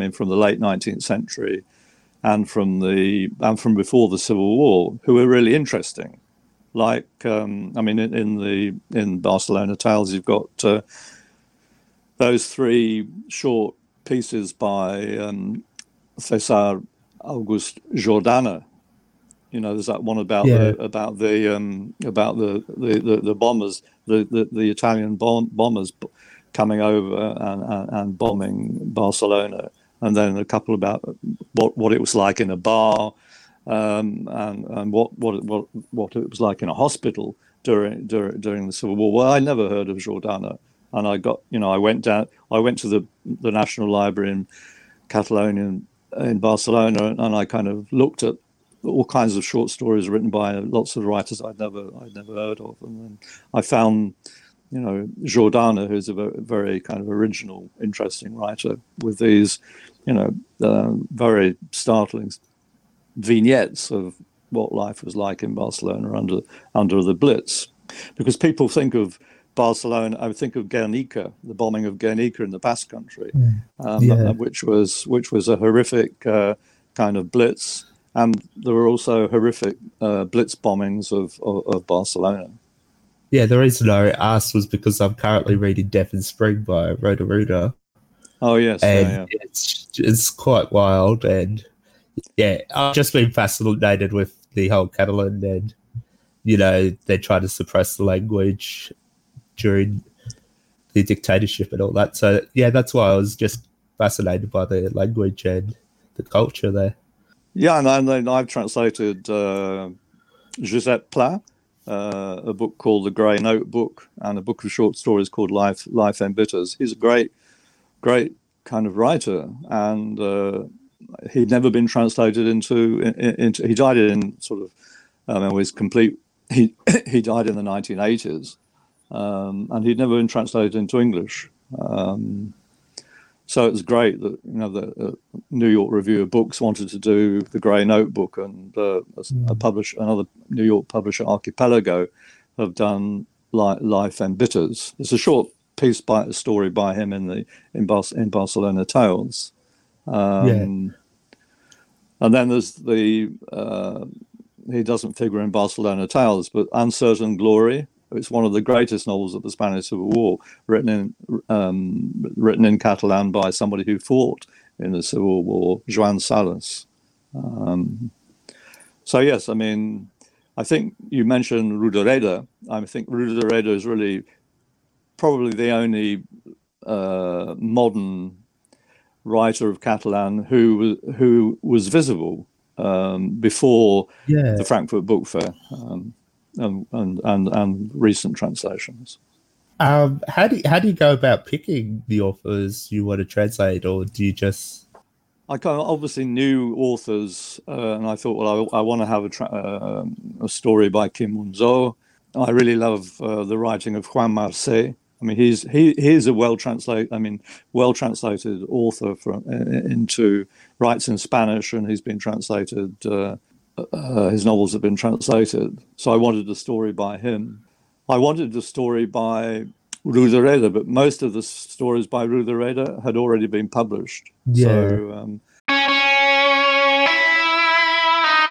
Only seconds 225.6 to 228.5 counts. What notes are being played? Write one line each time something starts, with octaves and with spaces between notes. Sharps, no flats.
C#4
C#4
E4
D#4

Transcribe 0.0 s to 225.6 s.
mean from the late 19th century and from the and from before the Civil War who were really interesting. Like um, I mean in, in, the in Barcelona Tales you've got uh, those three short pieces by um, Cesar August Jordana you know, there's that one about yeah. the about the um, about the, the, the, the, bombers, the, the, the Italian bomb, bombers coming over and, and, and, bombing Barcelona, and then a couple about what, what it was like in a bar, um, and and what, what what what it was like in a hospital during during during the Civil War. Well, I never heard of Jordana, and I got you know I went down I went to the the National Library in Catalonia in Barcelona, and I kind of looked at all kinds of short stories written by lots of writers I'd never I'd never heard of, and I found you know Jordana, who's a very, kind of original, interesting writer with these you know uh, very startling vignettes of what life was like in Barcelona under under the Blitz, because people think of Barcelona, I would think of Guernica, the bombing of Guernica in the Basque Country, mm. um, yeah. which was which was a horrific uh, kind of blitz and there were also horrific uh, blitz bombings of, of, of, Barcelona. Yeah, the reason I asked was because I'm currently reading Death in Spring by Roda Oh yes, and yeah, yeah. it's it's quite wild, and yeah, I've just been fascinated with the whole Catalan, and you know they try to suppress the language during the dictatorship and all that. So yeah, that's why I was just fascinated by the language and the culture there. Yeah, and then I've translated uh, Josep Pla, uh, a book called The Grey Notebook, and a book of short stories called Life Life Embitters. He's a great, great kind of writer, and uh, he'd never been translated into, into. He died in sort of, I mean, was complete. He he died in the 1980s, um, and he'd never been translated into English. Um, so it was great that you know the uh, New York Review of Books wanted to do the Grey Notebook, and uh, a, mm. a publish another New York publisher, Archipelago, have done Life, Life Embitters. It's a short piece by a story by him in the in, Bar- in Barcelona Tales. Um, yeah. And then there's the uh, he doesn't figure in Barcelona Tales, but Uncertain Glory, it's one of the greatest novels of the Spanish Civil War, written in um, written in Catalan by somebody who fought in the Civil War, Joan Sales. Um, so yes, I mean, I think you mentioned Rodoreda. I think Rodoreda is really probably the only uh, modern writer of Catalan who who was visible um, before yeah. the Frankfurt Book Fair. Um, and and and, and recent translations. Um, how do you, how do you go about picking the authors you want to translate, or do you just? I kind of obviously knew authors, uh, and I thought, well, I, I want to have a, tra- uh, a story by Quim Monzó. I really love uh, the writing of Juan Marsé. I mean, he's he he's a well translated, I mean, well translated author from into writes in Spanish, and he's been translated uh, his novels have been translated. So I wanted a story by him. I wanted a story by Rodoreda, but most of the stories by Rodoreda had already been published. Yeah. So um,